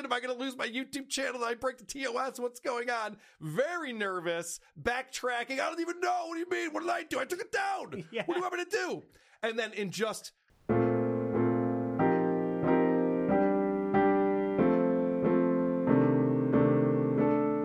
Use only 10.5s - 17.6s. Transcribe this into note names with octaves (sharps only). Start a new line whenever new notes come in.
A#2 A3 C4 F4
A#2 A3 C4 F4
F3 C4 D#4 G4 A#4
F3 C4 D#4 G4 A#4
G3 D4 G4
G3 D4 G4
F3 A3 C4 F4
F3 A3 C4 F4
C3 D#3 A3 D4
C3 D#3 A3 D4
A3 D4 A4